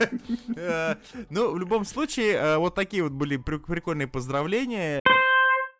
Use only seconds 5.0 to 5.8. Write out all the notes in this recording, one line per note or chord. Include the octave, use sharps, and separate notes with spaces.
C5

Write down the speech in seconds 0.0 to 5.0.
Э, Ну, в любом случае, э, вот такие вот были при- прикольные поздравления.